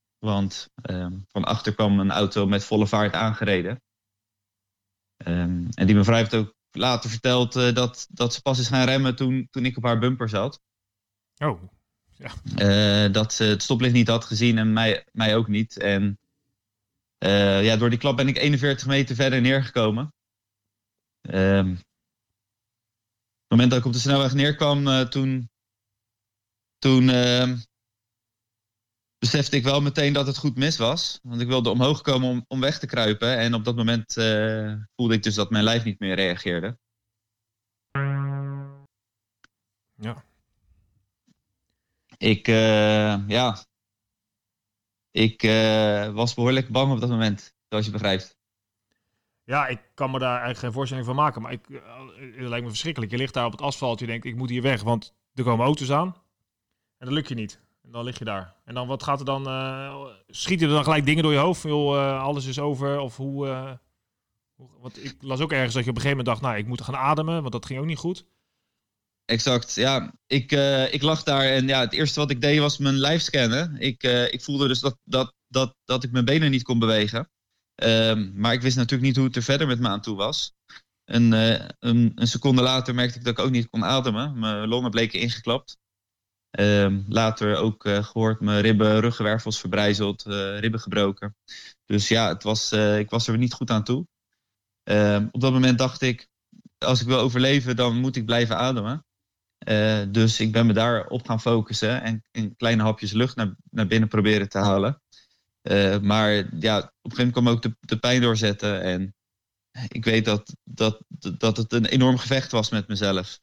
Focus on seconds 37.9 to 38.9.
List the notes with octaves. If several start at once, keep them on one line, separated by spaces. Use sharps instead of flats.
C#3